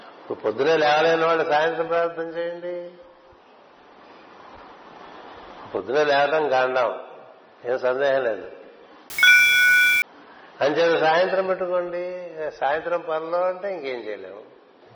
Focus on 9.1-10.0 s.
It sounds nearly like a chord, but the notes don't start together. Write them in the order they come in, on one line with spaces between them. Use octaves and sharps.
C#7 F#6 D7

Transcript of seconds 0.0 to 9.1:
ఇప్పుడు పొద్దునే లేవలేని వాళ్ళు సాయంత్రం ప్రార్థన చేయండి. పొద్దునే లేవడం కాండం ఏం సందేహం లేదు.